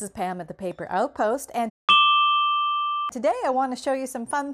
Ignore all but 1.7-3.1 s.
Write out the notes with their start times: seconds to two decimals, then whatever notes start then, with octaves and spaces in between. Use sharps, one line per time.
1.89 D6 E7 G7